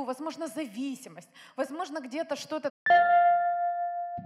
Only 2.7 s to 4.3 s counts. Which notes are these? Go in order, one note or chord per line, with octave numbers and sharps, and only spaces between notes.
F5 A6